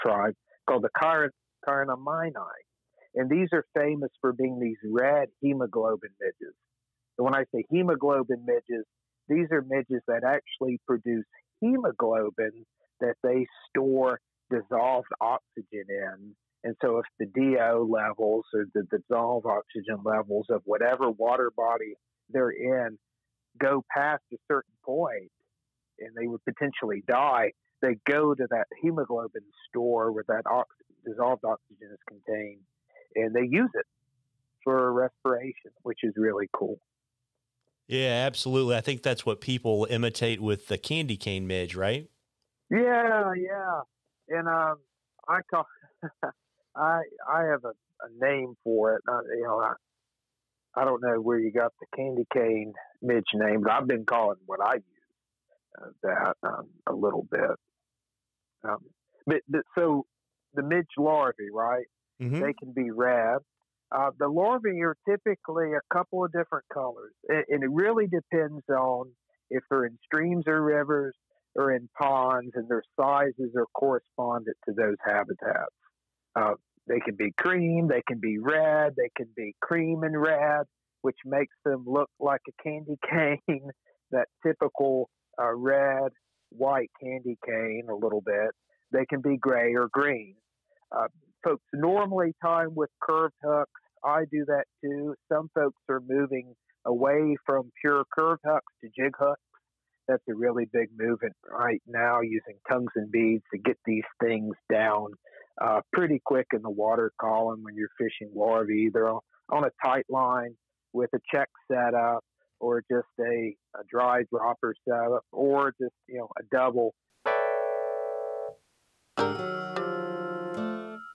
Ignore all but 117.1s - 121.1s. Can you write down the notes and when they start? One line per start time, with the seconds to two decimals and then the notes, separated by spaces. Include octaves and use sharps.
117.26 A4 B4 C#5 D5 E5 G5
119.17 G#2 D3 G#3 D4 G4 A#4 E6 F6
119.35 D#3 F#3 F#4
119.76 F3 G3
120.57 A3 D5